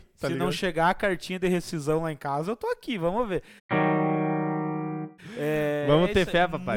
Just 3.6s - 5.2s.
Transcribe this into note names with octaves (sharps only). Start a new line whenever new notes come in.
D#3 F#3 G3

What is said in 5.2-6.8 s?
É, Vamos é ter fé, papai.